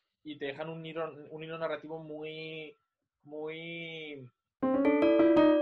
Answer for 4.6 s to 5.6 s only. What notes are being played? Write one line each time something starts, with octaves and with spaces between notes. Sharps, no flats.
C4
C#4
D4 A4
E4 D5
E4 F4
D#4 D5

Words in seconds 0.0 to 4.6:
y te dejan un hilo, un hilo narrativo muy, muy,